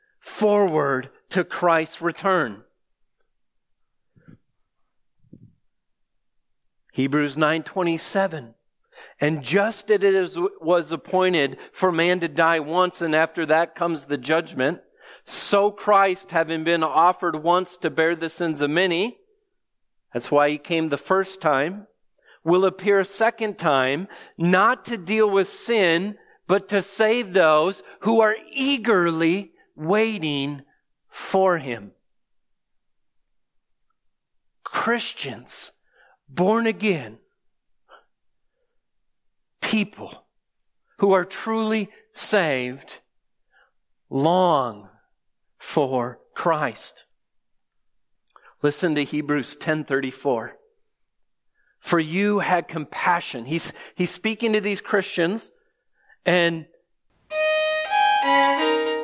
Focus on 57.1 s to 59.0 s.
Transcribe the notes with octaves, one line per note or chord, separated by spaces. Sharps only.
D#5
G5 G#5
C#4 B5
D#4 A#4